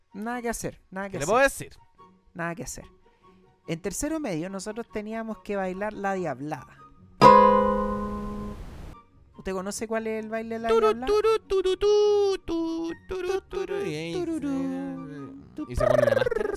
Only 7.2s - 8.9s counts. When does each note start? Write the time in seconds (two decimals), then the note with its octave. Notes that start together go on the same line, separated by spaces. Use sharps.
7.21 G#3 B4 C5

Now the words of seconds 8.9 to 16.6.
¿Usted conoce cuál es el baile de la turu. Y se- ¿Y se pone una máscara?